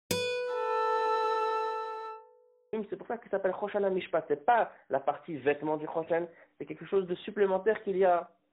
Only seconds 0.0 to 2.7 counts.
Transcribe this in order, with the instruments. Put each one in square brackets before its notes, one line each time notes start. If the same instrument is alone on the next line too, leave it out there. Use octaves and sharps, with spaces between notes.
[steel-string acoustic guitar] B4
[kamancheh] A4 E6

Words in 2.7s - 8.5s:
c'est pour ça qu'il s'appelle Choshan Mishpat. C'est pas la partie vêtement du Choshen, c'est quelque chose de supplémentaire qu'il y a